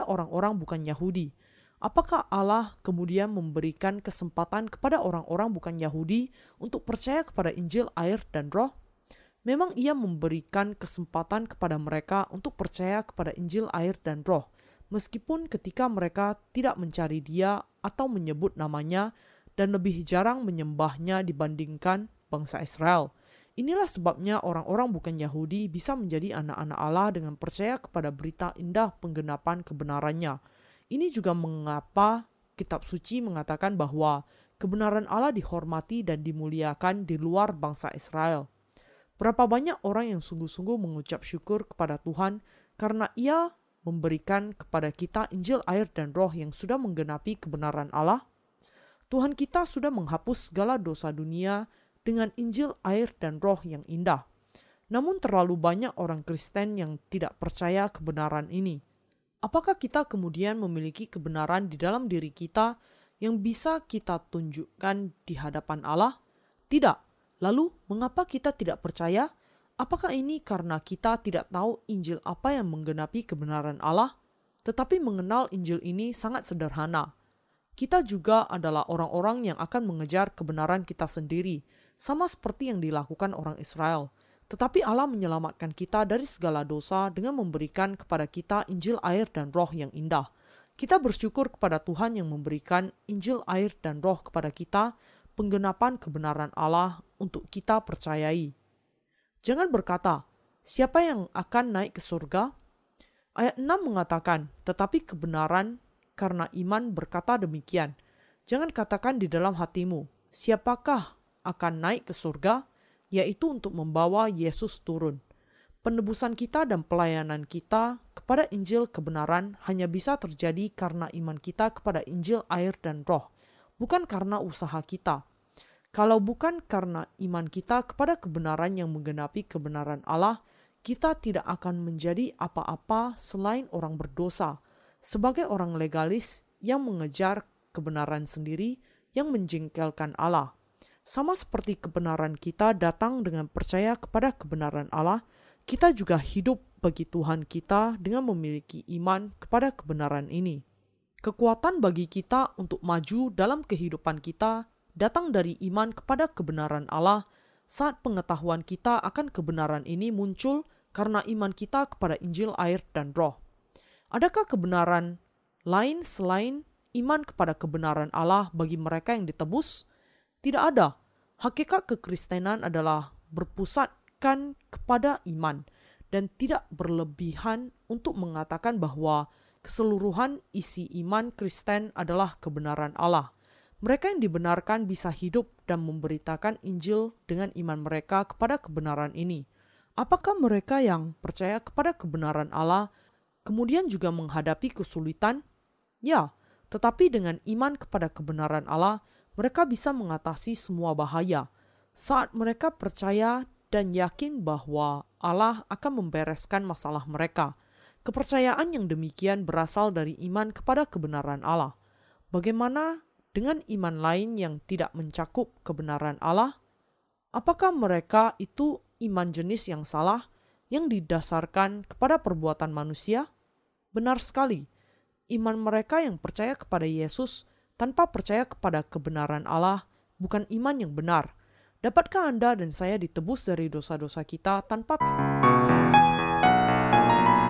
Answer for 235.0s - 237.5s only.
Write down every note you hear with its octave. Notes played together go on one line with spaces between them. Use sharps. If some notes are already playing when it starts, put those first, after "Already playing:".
Already playing: C#2 B5
C#2
B2 C#6
E2
E2 G#5
E2
B1 F#5
B1
A#2 G#5
A#5
B1
B5